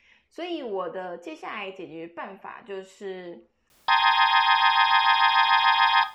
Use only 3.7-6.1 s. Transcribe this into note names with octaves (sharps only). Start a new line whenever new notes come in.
G5 A5 A#5 C6 D#6 G#6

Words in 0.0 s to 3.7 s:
所以我的接下来解决办法就是。